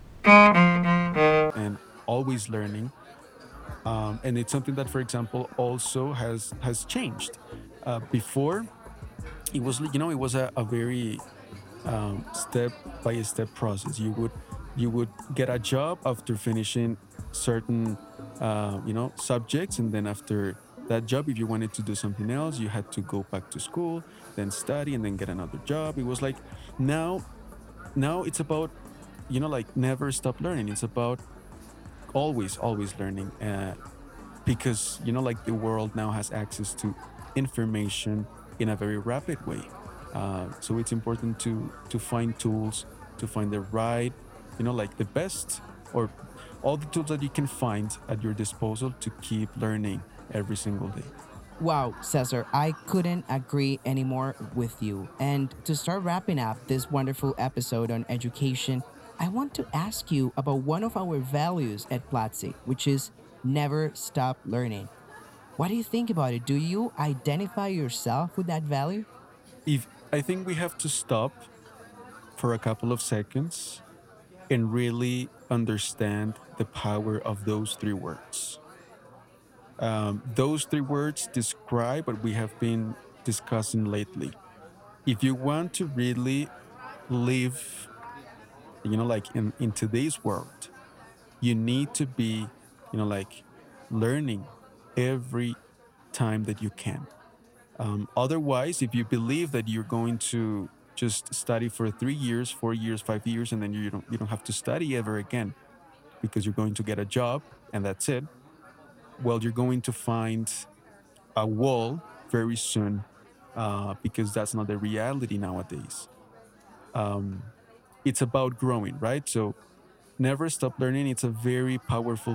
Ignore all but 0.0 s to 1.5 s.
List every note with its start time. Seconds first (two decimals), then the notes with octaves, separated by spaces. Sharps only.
0.25 G#3
0.55 F3
0.85 F3
1.15 D#3